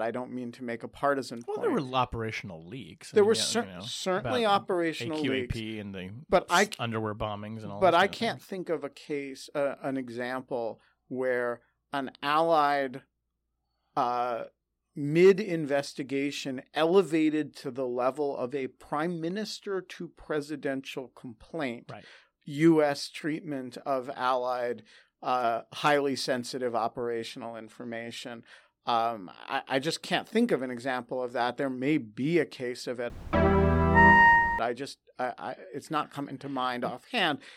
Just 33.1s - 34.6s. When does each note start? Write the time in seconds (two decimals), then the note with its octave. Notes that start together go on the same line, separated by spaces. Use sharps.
33.33 E2 G3 E4
33.96 A#5